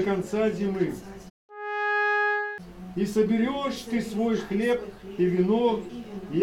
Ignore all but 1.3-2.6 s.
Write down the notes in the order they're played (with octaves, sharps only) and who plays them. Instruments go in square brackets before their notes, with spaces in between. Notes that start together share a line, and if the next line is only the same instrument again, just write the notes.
[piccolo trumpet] G#4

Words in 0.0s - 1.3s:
конца зимы.